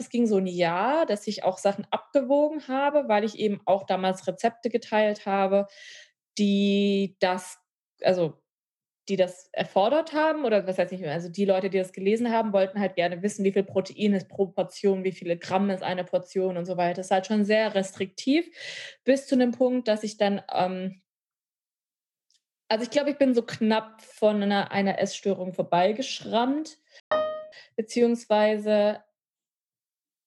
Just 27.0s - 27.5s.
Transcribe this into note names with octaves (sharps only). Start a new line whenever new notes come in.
D#5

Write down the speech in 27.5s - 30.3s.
beziehungsweise